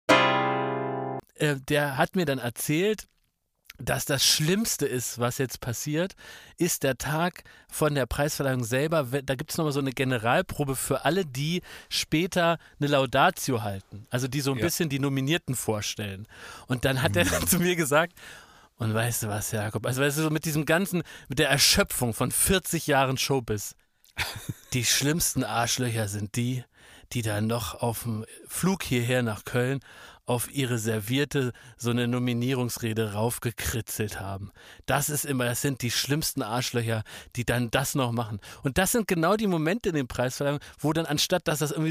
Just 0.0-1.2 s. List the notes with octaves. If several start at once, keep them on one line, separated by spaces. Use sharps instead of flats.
C3 G3 E4 F4 G#4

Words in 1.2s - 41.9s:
äh, der hat mir dann erzählt, dass das Schlimmste ist, was jetzt passiert, ist der Tag von der Preisverleihung selber. Da gibt es nochmal so eine Generalprobe für alle, die später eine Laudatio halten. Also die so ein Ja. bisschen die Nominierten vorstellen. Und dann hat er dann zu mir gesagt, und weißt du was, Jakob, also weißt du, so mit diesem ganzen, mit der Erschöpfung von 40 Jahren Showbiz, die schlimmsten Arschlöcher sind die, die dann noch auf dem Flug hierher nach Köln auf ihre Servierte so eine Nominierungsrede raufgekritzelt haben. Das ist immer, das sind die schlimmsten Arschlöcher, die dann das noch machen. Und das sind genau die Momente in den Preisverleihungen, wo dann anstatt, dass das irgendwie